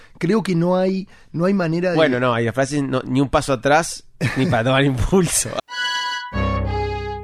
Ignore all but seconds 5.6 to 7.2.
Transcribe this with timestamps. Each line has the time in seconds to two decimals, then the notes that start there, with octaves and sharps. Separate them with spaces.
5.70 B5 F#6 G#6
6.33 C2 G2 C#5
6.66 G#4